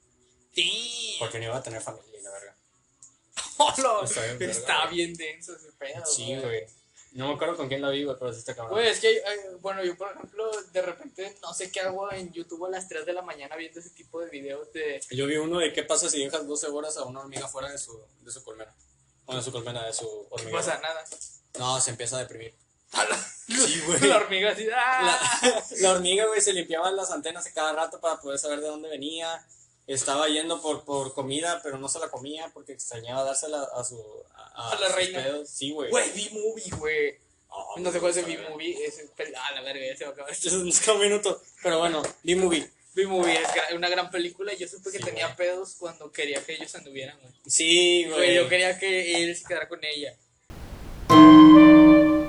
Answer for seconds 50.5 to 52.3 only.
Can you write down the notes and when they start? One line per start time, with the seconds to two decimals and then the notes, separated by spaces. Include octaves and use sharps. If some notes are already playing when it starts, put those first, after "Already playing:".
51.10 F#2 D#3 E3 C6
51.55 D5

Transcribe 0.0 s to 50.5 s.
Sí. Porque no iba a tener familia la verga. Está bien, verga, Está bien denso ese pedo. Sí, güey. No me acuerdo con quién la vi, güey, pero sí está cabrón. Güey, es que, eh, bueno, yo por ejemplo, de repente no sé qué hago en YouTube a las 3 de la mañana viendo ese tipo de videos de... Yo vi uno de qué pasa si dejas 12 horas a una hormiga fuera de su, de su colmena. O de su colmena, de su No hormiga. pasa nada. No, se empieza a deprimir. Sí, güey. La hormiga así, ¡ah! La, la hormiga, güey, se limpiaba las antenas a cada rato para poder saber de dónde venía. Estaba yendo por, por comida, pero no se la comía porque extrañaba dársela a su. A, A la sus reina. pedos. Sí, güey. Güey, B-Movie, güey. Oh, No sé cuál es el. B-Movie. Es Ah, la verga, ya se va a acabar. Es un minuto. Pero bueno, B-Movie. B-Movie es una gran película y yo supe que Sí, tenía güey. pedos cuando quería que ellos anduvieran, güey. Sí, Güey, yo quería que él se quedara con ella.